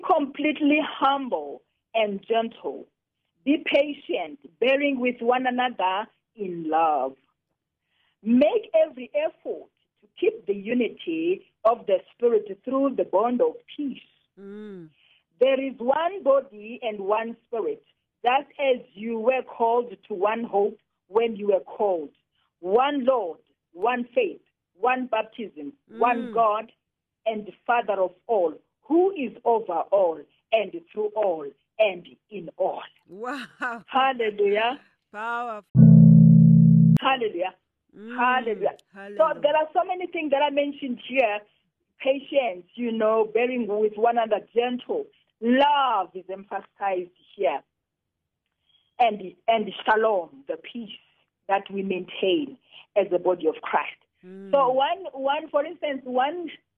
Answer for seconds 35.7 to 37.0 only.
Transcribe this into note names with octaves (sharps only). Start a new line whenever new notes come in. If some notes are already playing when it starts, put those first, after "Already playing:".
C3 E3 A3